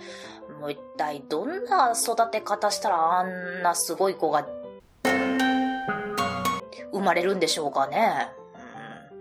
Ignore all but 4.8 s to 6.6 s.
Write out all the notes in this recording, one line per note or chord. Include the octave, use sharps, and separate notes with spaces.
G2 C4 F4 F#4 A4
C4
G5
G#3
B1 F#2 F5 C#6
C#6